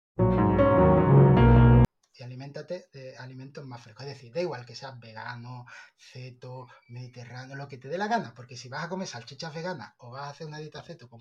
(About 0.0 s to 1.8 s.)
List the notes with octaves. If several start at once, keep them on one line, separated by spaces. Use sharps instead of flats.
A#1 A#2 F#3
G#2
B1 B2
C#4
D#2 D#3 F#3
F#3
C#2 C#3
F#3
B1 B2 A#3
A#3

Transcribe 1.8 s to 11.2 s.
y aliméntate de alimentos más frescos. Es decir, da igual que seas vegano, ceto, mediterráneo, lo que te dé la gana, porque si vas a comer salchichas veganas o vas a hacer una dieta ceto con